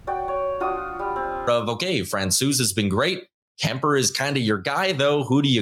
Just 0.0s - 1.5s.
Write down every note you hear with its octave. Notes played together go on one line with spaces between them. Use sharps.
F#4 D5 G5
C#5
D4 F4 F#4 D#6
G3
C4